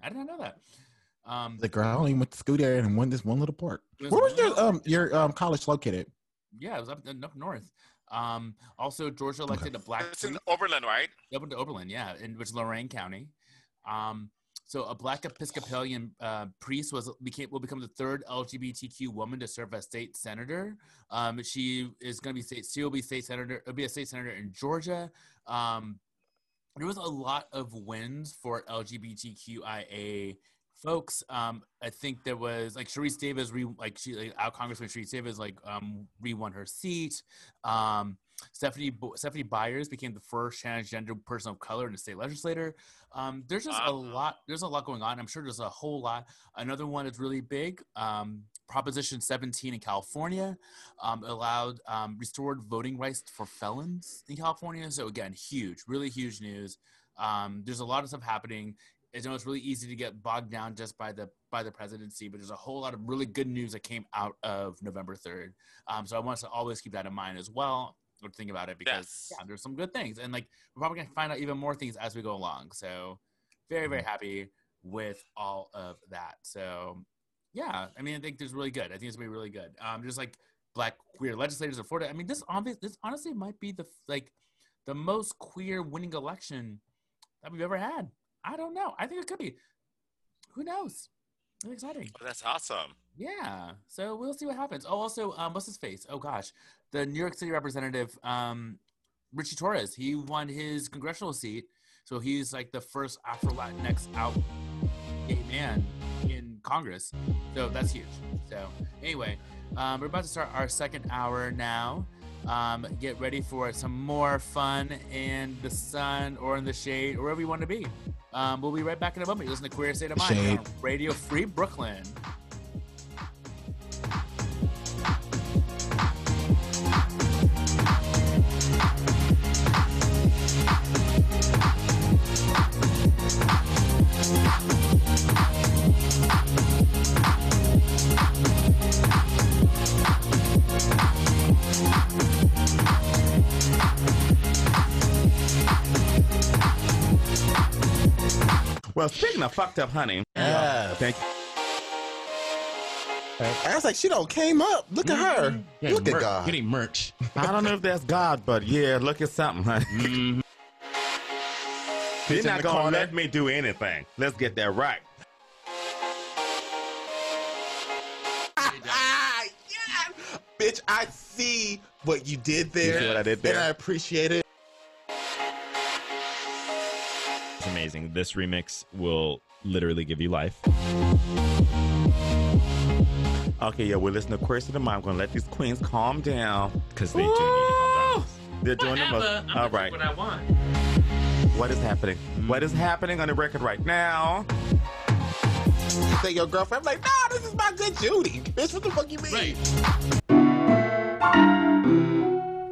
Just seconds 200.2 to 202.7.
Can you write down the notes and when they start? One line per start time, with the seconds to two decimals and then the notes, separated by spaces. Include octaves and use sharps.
200.29 B2 D3 B3 E4
200.67 A#2 A3 E5
201.20 F5 A5 C6 C#6 F6
201.33 G2 E4 F5 A#5 A#6 F7
201.84 C3 E3
202.21 F#4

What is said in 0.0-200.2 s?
I did not know that. Um, the girl I only went to school there and won this one little part. Where was your um your um college located? yeah, it was up up north. Um, also, Georgia elected a black. It's in priest- Oberlin, right? Up into Oberlin, yeah, in which is Lorain County. Um, so a black Episcopalian uh, priest was became will become the third LGBTQ woman to serve as state senator. Um, she is going to be state. She will be state senator. Will be a state senator in Georgia. Um, there was a lot of wins for LGBTQIA folks. Um, I think there was like Sharice Davids, re, like she, like, our Congressman Sharice Davids, like um, re-won her seat. Um, Stephanie Stephanie Byers became the first transgender person of color in the state legislature. Um, there's just a lot. There's a lot going on. I'm sure there's a whole lot. Another one is really big. Um, Proposition 17 in California um, allowed um, restored voting rights for felons in California. So again, huge, really huge news. Um, there's a lot of stuff happening. I know it's really easy to get bogged down just by the by the presidency, but there's a whole lot of really good news that came out of November 3rd. Um, so I want us to always keep that in mind as well. Or think about it because yeah, there's some good things, and like we're probably gonna find out even more things as we go along. So very very happy with all of that. So yeah, I mean I think there's really good. I think it's gonna be really good. Um, just like black queer legislators in Florida. I mean this obvious this honestly might be the like the most queer winning election that we've ever had. I don't know. I think it could be. Who knows? It's exciting. Oh, that's awesome. Yeah. So we'll see what happens. Oh, also, um, what's his face? Oh gosh, the New York City representative, um, Richie Torres. He won his congressional seat, so he's like the first Afro Latinx out gay man in Congress. So that's huge. So anyway, um, we're about to start our second hour now. Um, get ready for some more fun in the sun or in the shade or wherever you want to be. Um, we'll be right back in a moment. You listen to Queer State of Mind Radio Free Brooklyn. Well, speaking of fucked up honey, Yes. thank you. I was like, she don't came up. Look at her. Getting Look at God. getting merch. I don't know if that's God, but yeah, look at something, honey. Bitch You're not gonna corner. let me do anything. Let's get that right. Ah, yes. Bitch, I see what you did there. You see what I did there? And I appreciate it. Amazing. This remix will literally give you life. Okay, yeah, we're listening to Queer State of Mind. I'm gonna let these queens calm down because they do need to calm down. They're doing the most. Whatever. I'm All gonna right. do what I want. What is happening? What is happening on the record right now? Say your girlfriend, I'm like, nah, this is my good Judy. Bitch, what the fuck you mean?